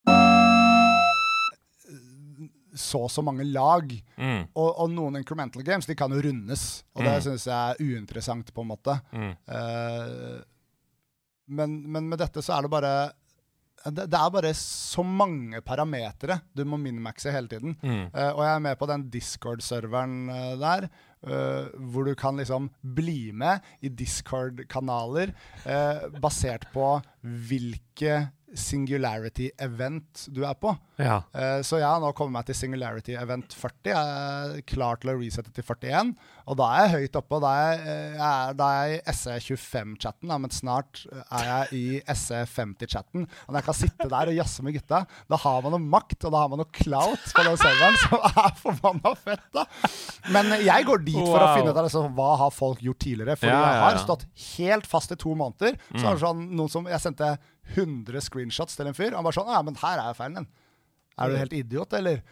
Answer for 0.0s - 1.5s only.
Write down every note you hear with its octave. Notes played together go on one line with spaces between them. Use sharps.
F#2 A#3 F5 E6